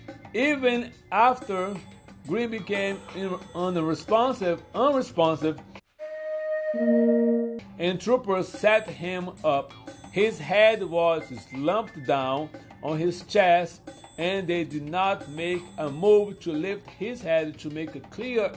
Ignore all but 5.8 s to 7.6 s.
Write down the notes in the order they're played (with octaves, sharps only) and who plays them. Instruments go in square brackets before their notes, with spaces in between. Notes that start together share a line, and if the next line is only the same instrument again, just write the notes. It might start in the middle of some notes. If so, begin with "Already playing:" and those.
[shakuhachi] D#5
[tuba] A#3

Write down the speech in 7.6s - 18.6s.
and troopers sat him up, his head was slumped down on his chest, and they did not make a move to lift his head to make a clear